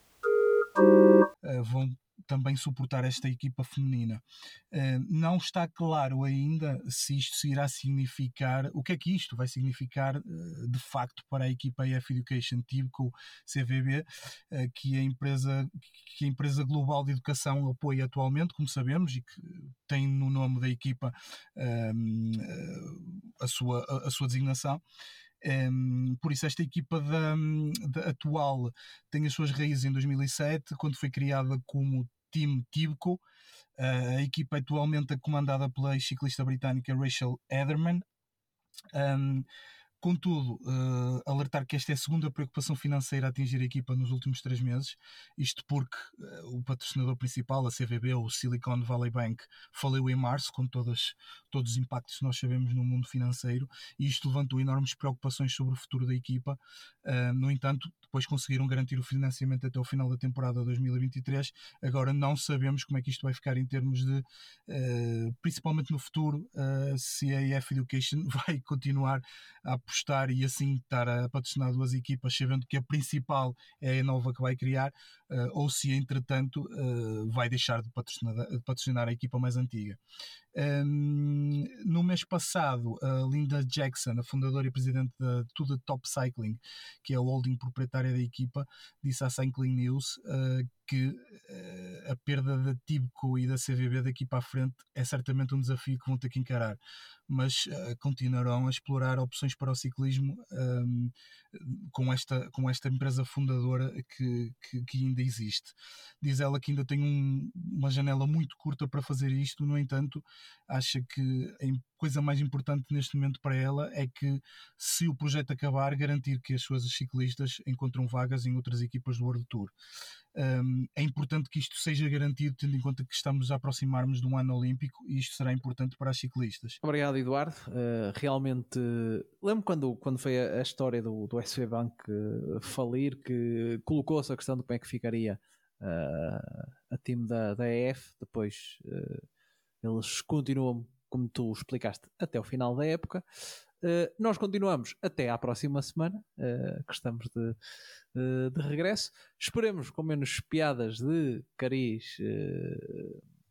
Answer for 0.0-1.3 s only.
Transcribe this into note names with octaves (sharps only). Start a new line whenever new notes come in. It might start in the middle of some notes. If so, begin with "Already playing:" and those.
G#4 A#4
G3 D#4 E4 F#4 G4 C5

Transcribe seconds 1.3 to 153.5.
vão também suportar esta equipa feminina. Uh, não está claro ainda se isto irá significar, o que é que isto vai significar uh, de facto para a equipa EF Education Team com o CVB, uh, que, a empresa, que a empresa global de educação apoia atualmente, como sabemos, e que tem no nome da equipa a, sua, a sua designação. Um, por isso, esta equipa da, da, atual tem as suas raízes em 2007, quando foi criada como Team Tibco. Uh, a equipa atualmente é comandada pela ciclista britânica Rachel Ederman. Um, Contudo, uh, alertar que esta é a segunda preocupação financeira a atingir a equipa nos últimos três meses, isto porque uh, o patrocinador principal, a CVB, o Silicon Valley Bank, faliu em março, com todas, todos os impactos que nós sabemos no mundo financeiro, e isto levantou enormes preocupações sobre o futuro da equipa. Uh, no entanto, depois conseguiram garantir o financiamento até o final da temporada 2023. Agora não sabemos como é que isto vai ficar em termos de, principalmente no futuro, se a EF Education vai continuar a apostar e assim estar a patrocinar duas equipas, sabendo que a principal é a nova que vai criar, uh, ou se entretanto uh, vai deixar de patrocinar, de patrocinar, a equipa mais antiga. Um, no mês passado, Linda Jackson, a fundadora e presidente da The Top Cycling, que é a holding proprietária da equipa, disse à Cycling News uh, que uh, a perda da Tibco e da CVB daqui para a frente é certamente um desafio que vão ter que encarar, mas uh, continuarão a explorar opções para o ciclismo um, ehm, com, esta, com esta empresa fundadora que, que, que ainda existe. Diz ela que ainda tem um, uma janela muito curta para fazer isto, no entanto, acha que a coisa mais importante neste momento para ela é que, se o projeto acabar, garantir que as suas ciclistas encontram vagas em outras equipas do World Tour. Um, um, é importante que isto seja garantido, tendo em conta que estamos a aproximar-nos de um ano olímpico e isto será importante para as ciclistas. Obrigado, Eduardo. Uh, realmente, lembro quando, quando foi a, história do, do SV Bank uh, falir, que colocou-se a questão de como é que ficaria uh, a time da, da EF, depois eles continuam, como tu explicaste, até o final da época. Uh, nós continuamos até à próxima semana, uh, que estamos de, uh, de regresso. Esperemos com menos piadas de cariz.